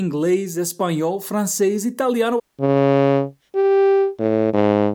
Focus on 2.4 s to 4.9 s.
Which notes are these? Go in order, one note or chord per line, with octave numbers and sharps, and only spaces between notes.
C#3
G4
A2
G#2